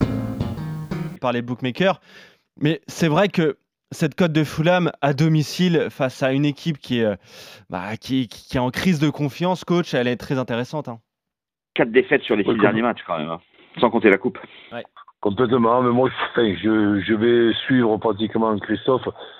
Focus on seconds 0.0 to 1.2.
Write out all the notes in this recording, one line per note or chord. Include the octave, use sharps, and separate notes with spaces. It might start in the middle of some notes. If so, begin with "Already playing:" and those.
A1 A2 G#3 C4
F#2 A#2
D#3
D#3 F3 F#3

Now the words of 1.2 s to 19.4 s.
par les bookmakers. Mais c'est vrai que cette cote de Fulham à domicile face à une équipe qui est, euh, bah, qui, qui- qui est en crise de confiance, coach, elle est très intéressante. hein. Quatre défaites sur les six Ouais, derniers matchs quand même, hein, sans compter la coupe. Complètement, mais moi, enfin, je, je vais suivre pratiquement Christophe,